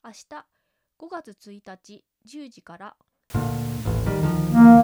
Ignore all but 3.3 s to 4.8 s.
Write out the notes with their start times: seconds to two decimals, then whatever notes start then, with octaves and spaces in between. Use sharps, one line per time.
3.34 D2 A#2
3.85 D#1 A1
4.06 D#3 G3
4.22 D2 D#3 F3
4.52 A#3